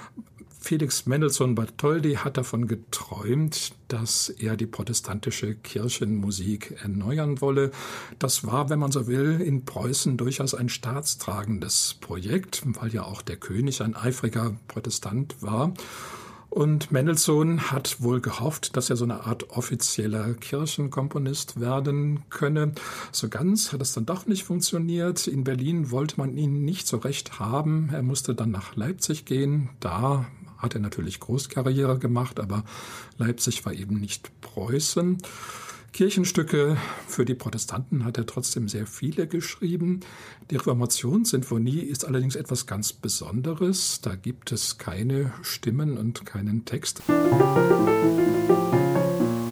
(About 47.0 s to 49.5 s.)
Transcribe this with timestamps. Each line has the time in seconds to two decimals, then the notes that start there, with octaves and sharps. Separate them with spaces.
47.08 E3 D4
47.24 F4
47.32 C#3
47.40 G4
47.56 F3 A#4
47.70 G4
47.79 A2
47.87 A4
48.02 E3
48.18 F4
48.26 A2
48.34 F4
48.49 F3 G4
48.72 C#3 F4
48.95 F3 C#5
49.20 A#2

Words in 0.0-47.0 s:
Felix Mendelssohn Bartholdy hat davon geträumt, dass er die protestantische Kirchenmusik erneuern wolle. Das war, wenn man so will, in Preußen durchaus ein staatstragendes Projekt, weil ja auch der König ein eifriger Protestant war. Und Mendelssohn hat wohl gehofft, dass er so eine Art offizieller Kirchenkomponist werden könne. So ganz hat es dann doch nicht funktioniert. In Berlin wollte man ihn nicht so recht haben. Er musste dann nach Leipzig gehen. Da hat er natürlich Großkarriere gemacht, aber Leipzig war eben nicht Preußen. Kirchenstücke für die Protestanten hat er trotzdem sehr viele geschrieben. Die Reformationssinfonie ist allerdings etwas ganz Besonderes. Da gibt es keine Stimmen und keinen Text.